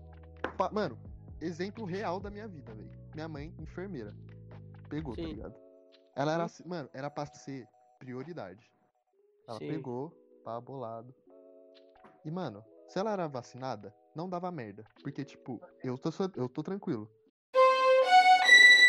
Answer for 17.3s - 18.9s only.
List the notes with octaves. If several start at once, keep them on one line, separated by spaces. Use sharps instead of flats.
C5
F#5
B6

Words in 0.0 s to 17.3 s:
Pa- mano, exemplo real da minha vida, velho. Minha mãe, enfermeira. Pegou, tá Sim. ligado? Ela era, assim- mano, era pra ser prioridade. Ela Sim. pegou, tá bolado. E, mano, se ela era vacinada, não dava merda. Porque, tipo, eu tô, só- eu tô tranquilo.